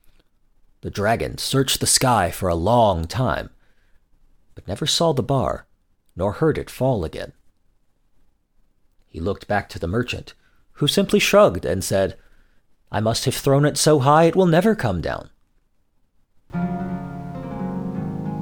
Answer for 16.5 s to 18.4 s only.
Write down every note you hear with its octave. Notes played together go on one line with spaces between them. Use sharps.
F2 C#3 F3
F#3
F#3
F3
C4
A#3
G#3
F#3
G#2 D#3
G#3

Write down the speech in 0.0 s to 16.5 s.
The dragon searched the sky for a long time, but never saw the bar, nor heard it fall again. He looked back to the merchant, who simply shrugged and said, I must have thrown it so high it will never come down.